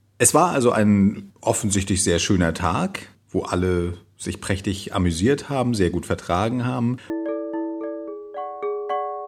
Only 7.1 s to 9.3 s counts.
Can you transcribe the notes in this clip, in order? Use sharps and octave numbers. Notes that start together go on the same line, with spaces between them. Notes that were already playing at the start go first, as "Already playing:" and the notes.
Already playing: E4 A4 D5
A4 D5
E4
A4 D5
G#4
D5 F#5 C#6
G#4
D5 F#5 C#6